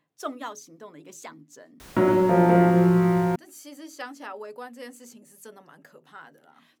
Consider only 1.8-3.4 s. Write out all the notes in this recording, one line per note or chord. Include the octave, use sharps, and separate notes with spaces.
F#3
F3
F3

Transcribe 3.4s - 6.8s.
这其实想起来，围观这件事情是真的蛮可怕的啦。